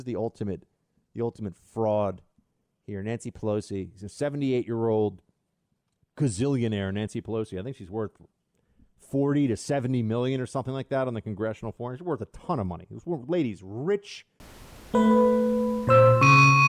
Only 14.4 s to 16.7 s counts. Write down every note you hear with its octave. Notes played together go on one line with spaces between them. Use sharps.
A3 B4
A#2 C5 E6
C#3 C#6 D#7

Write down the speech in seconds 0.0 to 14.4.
the ultimate, the ultimate fraud here. Nancy Pelosi, she's a 78 year old gazillionaire, Nancy Pelosi. I think she's worth 40 to 70 million or something like that on the congressional floor. She's worth a ton of money. This lady's rich